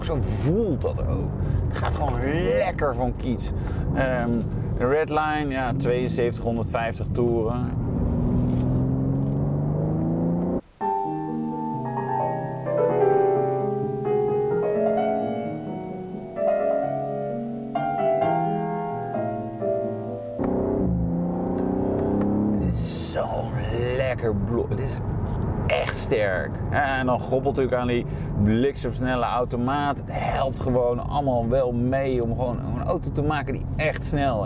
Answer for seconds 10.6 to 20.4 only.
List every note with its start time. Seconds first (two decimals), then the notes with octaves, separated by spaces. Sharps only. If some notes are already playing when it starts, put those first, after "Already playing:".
10.81 G3 G5 A5
11.04 D#3
11.27 A#3
11.50 A#3
11.73 C3
11.85 G#5 A#5
11.96 G3 G#5 A#5
12.08 G5 A5
12.20 E2 C#5 D#5
12.43 C3
12.66 E3 C5 D5
12.77 A4 B4
12.89 C3 F#4 G#4
13.00 G4
13.12 C3 F#4
13.35 C3 G4
13.58 G#3
13.82 D2
14.05 G#3 F#4 G#4
14.28 D2 G#4 A#4
14.51 F3 G#4 A#4
14.63 C#5 D#5
14.74 A3 D5 E5
14.86 D#5 F5
14.97 C#4 E5 F#5
15.20 A#2
15.44 D#2
15.67 F#3
15.90 F#3
16.13 F#3
16.36 G#3 D5 E5
16.47 D#5 F5
16.59 C#4 D5 E5
16.70 D#5 F5
16.82 C#3 E5 F#5
17.05 G#3
17.28 A#3
17.52 C#4
17.75 D3 F5 G5
17.98 G3 E5 F#5
18.21 E2 F5 G5
18.44 G#3
18.68 G#3
18.91 B2
19.14 A2 D#5 F5
19.37 A2
19.60 G3 D5 E5
19.83 A2
20.06 B3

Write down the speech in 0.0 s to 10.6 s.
Zo voelt dat ook. Het gaat gewoon lekker van kiets. Ehm, Redline, ja, 7250 toeren.